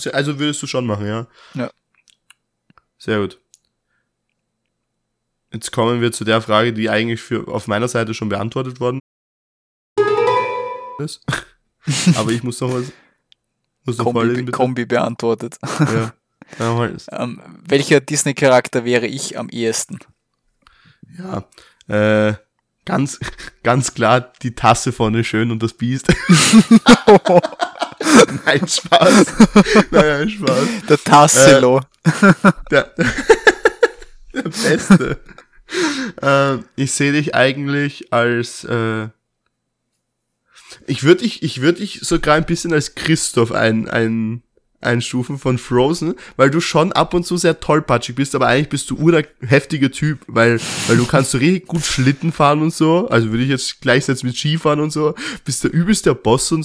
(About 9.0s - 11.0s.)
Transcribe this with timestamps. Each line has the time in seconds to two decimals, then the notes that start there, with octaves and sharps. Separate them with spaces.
9.98 G#4
10.07 A4
10.17 A#4
10.27 B4
10.37 D5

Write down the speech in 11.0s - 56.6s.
ist. Aber ich muss noch was, muss noch Kombi. Kombi beantwortet. Ja. ähm, welcher Disney-Charakter wäre ich am ehesten? Ja, äh, Ganz, ganz klar die Tasse vorne schön und das Biest. Nein, Spaß. Nein, Spaß. Der Tasselo. Äh, der, der Beste. Äh, ich sehe dich eigentlich als, äh, ich würde dich, ich würde dich sogar ein bisschen als Christoph ein, ein, einstufen von Frozen, weil du schon ab und zu sehr tollpatschig bist, aber eigentlich bist du ur der heftige Typ, weil, weil du kannst so richtig gut Schlitten fahren und so, also würde ich jetzt gleichsetzen mit Skifahren und so, bist der übelste Boss und